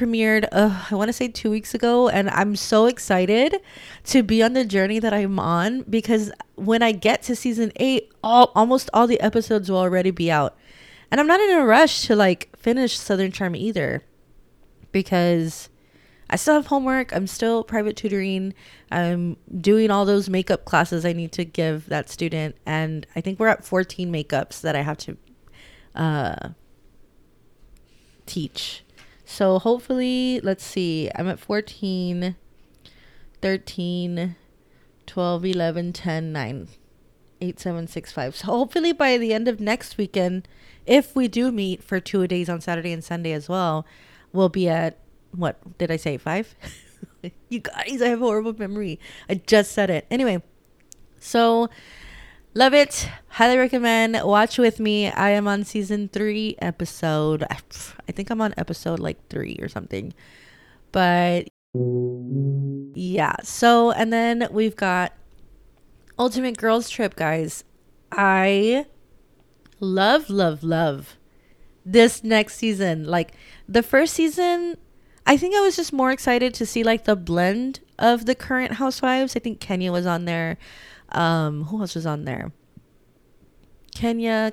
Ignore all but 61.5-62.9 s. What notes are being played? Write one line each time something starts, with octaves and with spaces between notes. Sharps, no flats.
B2
C#3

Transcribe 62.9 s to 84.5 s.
yeah. So, and then we've got Ultimate Girls Trip, guys. I love, love, love this next season. Like the first season I think I was just more excited to see like the blend of the current housewives. I think Kenya was on there. Um, who else was on there? Kenya,